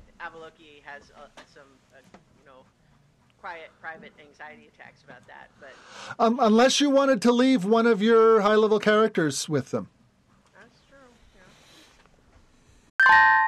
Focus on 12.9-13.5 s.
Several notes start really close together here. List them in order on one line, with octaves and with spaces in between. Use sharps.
G6 A6 C6 A5 A#6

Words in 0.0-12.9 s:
I Avaloki has uh, some, uh, you know, quiet, private anxiety attacks about that, but Um, unless you wanted to leave one of your high level characters with them. that's true.